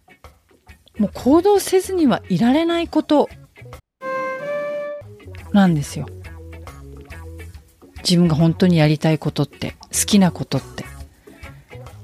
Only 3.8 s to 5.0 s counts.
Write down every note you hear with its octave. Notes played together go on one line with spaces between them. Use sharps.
C5
D5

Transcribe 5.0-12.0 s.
なんですよ。自分が本当にやりたいことって、好きなことって、